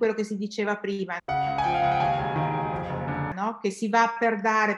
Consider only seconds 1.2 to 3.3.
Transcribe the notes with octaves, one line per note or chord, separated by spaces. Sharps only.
C#3 F#5
C#2
G#5
F3 G5
F5
C#2 F#5
G5
D#2 G#5
E1
D#3
E1
F2
F#1
D3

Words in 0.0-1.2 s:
quello che si diceva prima,